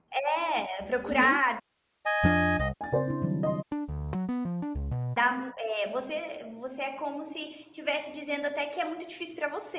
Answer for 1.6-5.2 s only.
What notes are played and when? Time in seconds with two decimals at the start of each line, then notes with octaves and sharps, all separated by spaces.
2.06 D#5 G#5
2.24 F2 F3 D4
2.59 C2 D#5
2.81 G#5 A6
2.92 C#3 C4 C5 D5
3.07 D4 E4
3.22 D#3 F#3 G3
3.43 D#5 C6
3.72 D4
3.89 D2
4.14 F#3
4.29 B3
4.45 F3
4.62 D4
4.75 C#2
4.91 B2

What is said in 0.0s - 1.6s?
É, é procurar uhum.